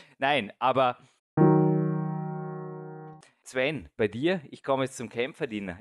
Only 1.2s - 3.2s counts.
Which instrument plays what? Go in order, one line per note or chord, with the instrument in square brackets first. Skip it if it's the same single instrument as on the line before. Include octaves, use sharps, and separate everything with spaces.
[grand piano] D#3 F#3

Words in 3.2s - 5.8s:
Sven, bei dir, ich komme jetzt zum Kämpferdiener.